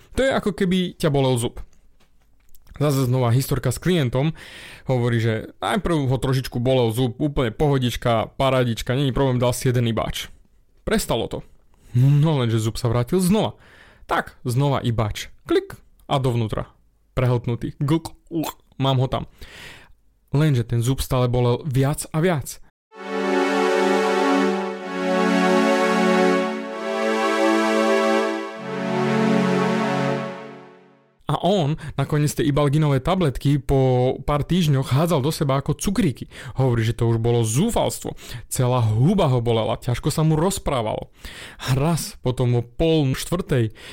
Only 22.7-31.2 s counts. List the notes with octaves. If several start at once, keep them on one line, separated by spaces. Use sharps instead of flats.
G3 C#4 F#4 A4
F#3 A3 C#4 F#4 C#5
A3 E4 G4 C#5
C#3 F#3 A3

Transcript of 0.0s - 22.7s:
To je ako keby ťa bolel zub. Zase znova historka s klientom hovorí, že najprv ho trošičku bolel zub, úplne pohodička, paradička, není problém, dal si jeden ibač. Prestalo to. No lenže zub sa vrátil znova. Tak, znova ibač. Klik a dovnútra. Prehltnutý. Glk, mám ho tam. Lenže ten zub stále bolel viac a viac.